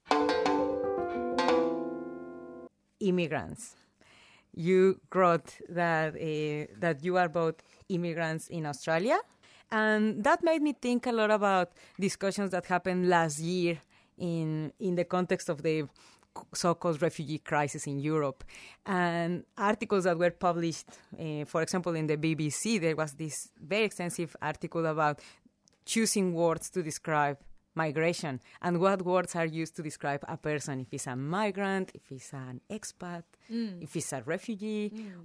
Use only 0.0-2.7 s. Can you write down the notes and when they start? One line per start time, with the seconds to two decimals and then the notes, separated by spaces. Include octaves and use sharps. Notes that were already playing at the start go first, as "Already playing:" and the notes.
0.11 D3
0.20 B4
0.29 F3 A4
0.46 D3 G4
0.53 B4
0.59 C5
0.71 B4
0.84 G4
0.98 F4
1.15 B3
1.32 C4
1.38 F3
1.48 E3 E4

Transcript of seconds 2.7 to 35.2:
immigrants. You wrote that uh, that you are both immigrants in Australia, and that made me think a lot about discussions that happened last year in in the context of the so-called refugee crisis in Europe, and articles that were published. Uh, for example, in the BBC, there was this very extensive article about choosing words to describe migration. And what words are used to describe a person? If he's a migrant if he's an expat mm. if he's a refugee mm.